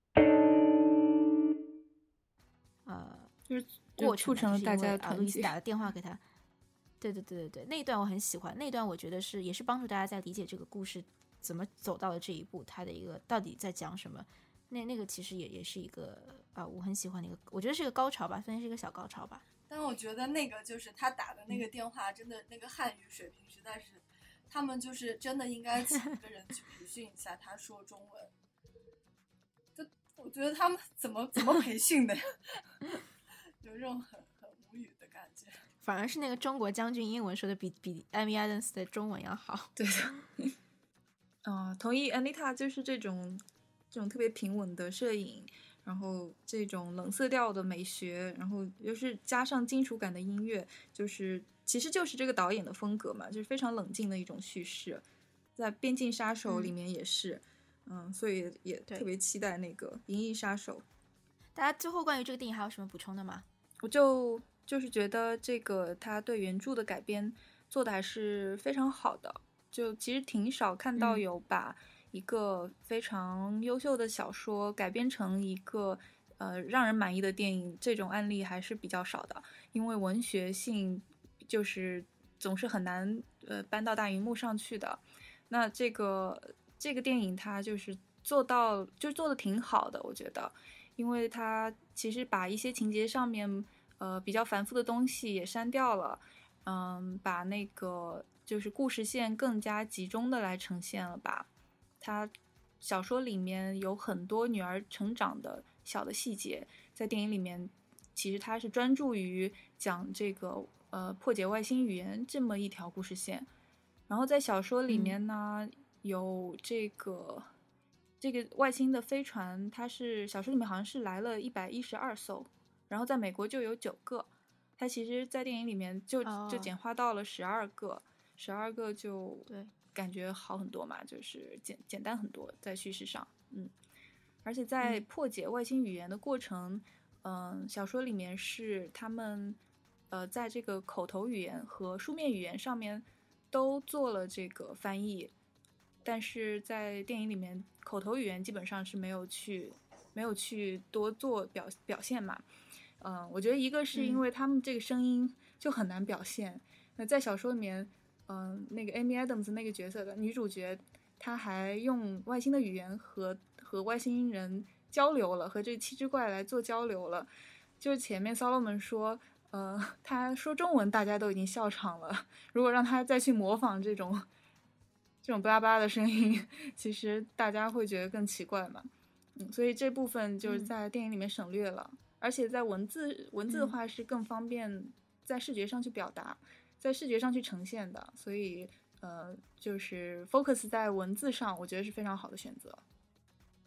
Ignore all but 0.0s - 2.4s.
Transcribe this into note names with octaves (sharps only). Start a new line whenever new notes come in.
D4 D#4 A4 C#5 D#5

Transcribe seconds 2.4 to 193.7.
呃，就是过促成了大家啊，路易斯打了电话给他。对对对对对，那一段我很喜欢，那一段我觉得是也是帮助大家在理解这个故事怎么走到了这一步，他的一个到底在讲什么。那那个其实也也是一个啊，我很喜欢的一个，我觉得是一个高潮吧，算是一个小高潮吧。但我觉得那个就是他打的那个电话，真的那个汉语水平实在是，他们就是真的应该请一个人去培训一下他说中文。就我觉得他们怎么怎么培训的呀？有这种很很。无语的感觉，反而是那个中国将军英文说的比比艾米艾登斯的中文要好。对的，啊， 同意，Anita 就是这种 这种特别平稳的摄影，然后这种冷色调的美学，然后又是加上金属感的音乐，就是其实就是这个导演的风格嘛，就是非常冷静的一种叙事。在《边境杀手》里面也是，嗯，所以也特别期待那个《银翼杀手》。大家最后关于这个电影还有什么补充的吗？我就。就是觉得这个他对原著的改编做的还是非常好的，就其实挺少看到有把一个非常优秀的小说改编成一个呃让人满意的电影，这种案例还是比较少的。因为文学性就是总是很难呃搬到大荧幕上去的。那这个这个电影它就是做到就做的挺好的，我觉得，因为它其实把一些情节上面。呃，比较繁复的东西也删掉了，嗯，把那个就是故事线更加集中的来呈现了吧。他小说里面有很多女儿成长的小的细节，在电影里面其实它是专注于讲这个呃破解外星语言这么一条故事线。然后在小说里面呢，有这个这个外星的飞船，它是小说里面好像是来了一百一十二艘。然后在美国就有九个，它其实，在电影里面就就简化到了十二个，十二个就对，感觉好很多嘛，就是简简单很多在叙事上，嗯，而且在破解外星语言的过程，嗯，小说里面是他们呃在这个口头语言和书面语言上面都做了这个翻译，但是在电影里面口头语言基本上是没有去没有去多做表表现嘛。嗯，我觉得一个是因为他们这个声音就很难表现。那在小说里面，嗯，那个 Amy Adams 那个角色的女主角，她还用外星的语言和和外星人交流了，和这七只怪来做交流了。就是前面 Solomon 说，呃，他说中文大家都已经笑场了，如果让他再去模仿这种这种巴拉巴拉的声音， 其实大家会觉得更奇怪嘛。嗯，所以这部分就是在电影里面省略了。而且在文字文字的话是更方便在视觉上去表达，在视觉上去呈现的，所以 呃，就是 focus 在文字上，我觉得是非常好的选择。